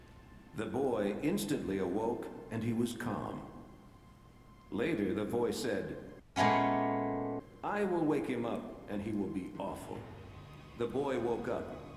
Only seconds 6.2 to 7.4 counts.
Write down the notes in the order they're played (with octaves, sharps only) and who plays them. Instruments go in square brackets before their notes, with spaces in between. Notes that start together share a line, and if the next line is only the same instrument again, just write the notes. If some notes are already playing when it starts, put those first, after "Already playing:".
[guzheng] A#2 G#3 A3 B3 C#4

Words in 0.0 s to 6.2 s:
The boy instantly awoke and he was calm. Later, the voice said,